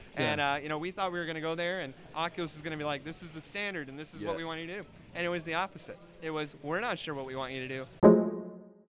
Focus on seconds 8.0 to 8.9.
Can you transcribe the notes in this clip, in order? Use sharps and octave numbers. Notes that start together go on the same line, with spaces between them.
F3 F#3 G#3 A3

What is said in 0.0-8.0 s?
Yeah. and uh, you know we thought we were going to go there, and Oculus is going to be like, "This is the standard, and this is Yeah. what we want you to do." And it was the opposite. It was, "We're not sure what we want you to do.